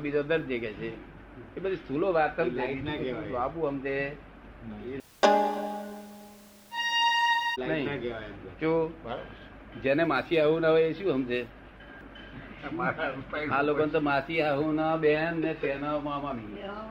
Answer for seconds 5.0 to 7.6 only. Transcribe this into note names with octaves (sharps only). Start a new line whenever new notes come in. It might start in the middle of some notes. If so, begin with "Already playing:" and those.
G#3 D4 G#4
A#5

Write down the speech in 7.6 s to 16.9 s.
જો જેને માસી આવું ના હોય એ શું સમજે? આ લોકો તો માસી આવું ના બેન ને તેના મામા